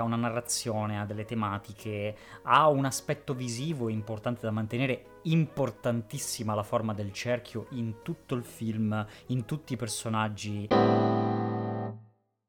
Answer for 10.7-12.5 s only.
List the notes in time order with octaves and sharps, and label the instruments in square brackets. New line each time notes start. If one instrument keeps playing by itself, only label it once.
[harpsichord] A2 D3 G3 B3 C4 E4